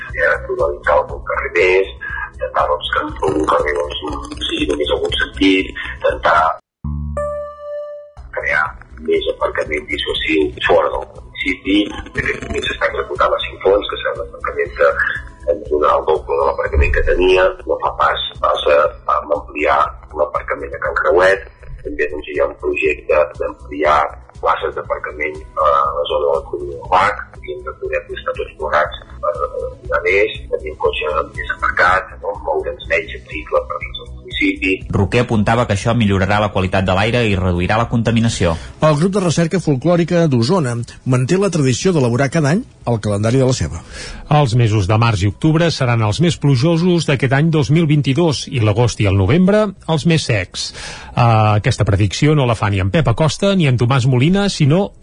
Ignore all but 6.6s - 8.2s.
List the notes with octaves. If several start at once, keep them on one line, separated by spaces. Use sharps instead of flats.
D2
D5